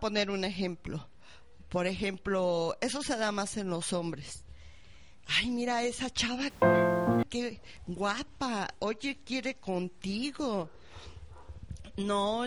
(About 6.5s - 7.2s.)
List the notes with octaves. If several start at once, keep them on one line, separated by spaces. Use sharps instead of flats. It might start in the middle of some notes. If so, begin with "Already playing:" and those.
A2 F3 C5
A#2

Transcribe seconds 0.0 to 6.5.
poner un ejemplo. Por ejemplo, eso se da más en los hombres. Ay, mira esa chava